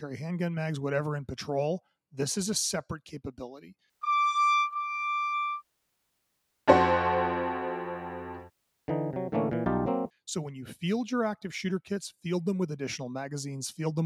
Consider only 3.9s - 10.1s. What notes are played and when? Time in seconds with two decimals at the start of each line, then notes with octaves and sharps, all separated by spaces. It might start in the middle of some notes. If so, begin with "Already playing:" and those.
4.04 D6
4.74 D6
6.68 F2 F3 F#4 C5
8.88 D3 E3 D#4
9.13 C3 F#3
9.32 A2 D3 E3 A3 A#3 C#4
9.51 A#2 E3
9.66 B1 G3 D#4 F4 G4 A5
9.86 F#3 A#3 C4